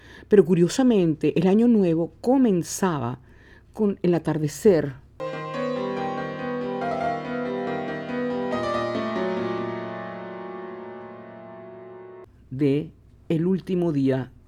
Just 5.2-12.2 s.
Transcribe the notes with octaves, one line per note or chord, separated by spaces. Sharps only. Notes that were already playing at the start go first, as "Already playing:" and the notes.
Already playing: D#3 C5
D#3
B3 C#5
G3
D#3 G5
D#3
B3
G3
D#3 F5
E5
D#3 F5
B3
G3
D#3
D#3
B3
G3
A#2 D#5
D5
A#2 D#5
A3
F#3
A#2
A#2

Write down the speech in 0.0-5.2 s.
Pero curiosamente, el año nuevo comenzaba con el atardecer